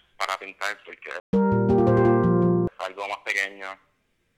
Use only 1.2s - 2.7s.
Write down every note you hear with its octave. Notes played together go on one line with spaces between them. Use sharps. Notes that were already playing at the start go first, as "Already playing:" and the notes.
G3 A#4
A#2
A#3 G4
F4
A#2 C5
G4
A#3 F4
F3
F3